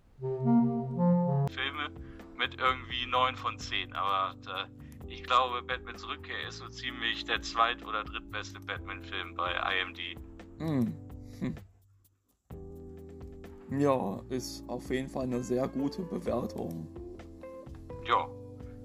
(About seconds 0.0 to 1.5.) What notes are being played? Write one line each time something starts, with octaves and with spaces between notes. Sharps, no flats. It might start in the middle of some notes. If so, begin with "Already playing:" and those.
C3
A#3
C3
F3
C#3